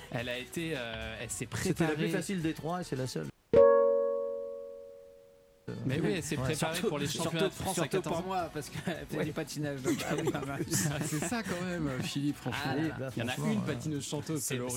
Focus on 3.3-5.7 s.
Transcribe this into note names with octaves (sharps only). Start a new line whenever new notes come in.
A#4 C#5